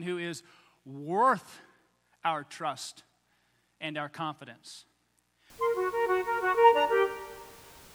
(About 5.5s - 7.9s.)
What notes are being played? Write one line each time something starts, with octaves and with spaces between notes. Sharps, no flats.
A#4 C6
F#4
A#4
F#4
A#4
F#4
A#4
A#5
D4 A#5
G4 A#4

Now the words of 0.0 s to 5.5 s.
who is worth our trust and our confidence.